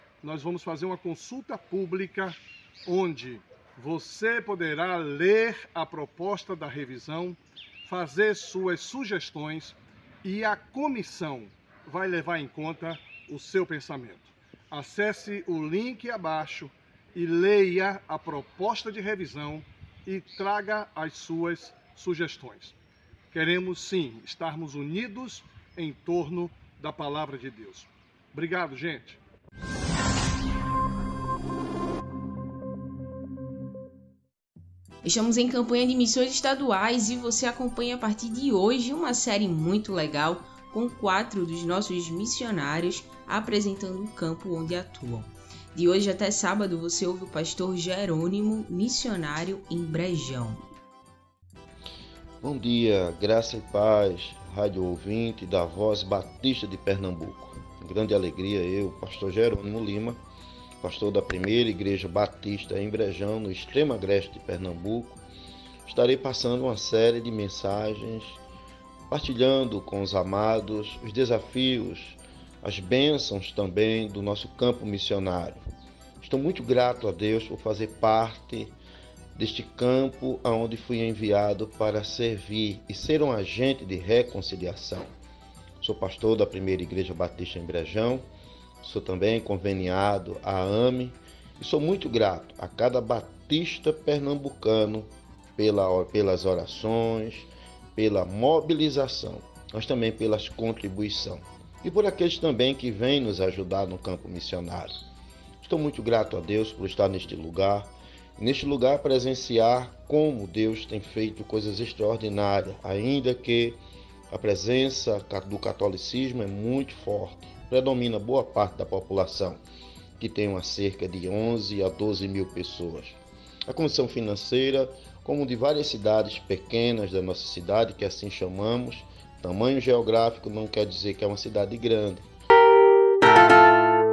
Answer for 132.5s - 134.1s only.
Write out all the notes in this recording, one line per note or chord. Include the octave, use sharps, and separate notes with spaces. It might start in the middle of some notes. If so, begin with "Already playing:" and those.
Already playing: G4 A#4
A2 A3 G4 A#4
F4 A4
F4 A4